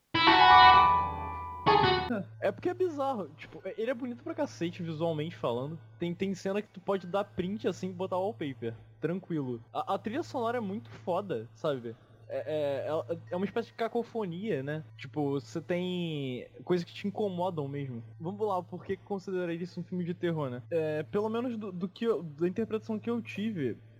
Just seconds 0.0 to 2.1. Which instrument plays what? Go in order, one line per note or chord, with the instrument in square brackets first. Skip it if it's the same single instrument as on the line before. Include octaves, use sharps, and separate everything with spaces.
[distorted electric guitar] E4
[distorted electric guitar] F#4 [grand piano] A5 C#6
[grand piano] G#5 B5
B5 D6
B5 D6
B5 D6
[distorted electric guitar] G#4 [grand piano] A5 C#6
[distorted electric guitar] F#4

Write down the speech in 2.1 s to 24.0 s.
é porque é bizarro. Tipo, ele é bonito pra cacete visualmente falando. Tem, tem cena que tu pode dar print assim e botar wallpaper. Tranquilo. A, a trilha sonora é muito foda, sabe? É, é, é, uma espécie de cacofonia, né? Tipo, você tem coisas que te incomodam mesmo. Vamos lá, por que considerei isso um filme de terror, né? É, pelo menos do, do que eu, da interpretação que eu tive,